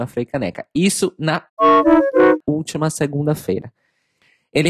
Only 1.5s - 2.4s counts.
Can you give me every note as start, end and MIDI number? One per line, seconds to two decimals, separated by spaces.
1.60 1.79 62
1.60 1.79 70
1.60 1.79 76
1.60 1.79 85
1.83 1.97 63
1.83 1.97 64
1.83 1.97 74
1.98 2.09 73
2.13 2.31 63
2.13 2.31 66
2.13 2.31 71
2.13 2.31 72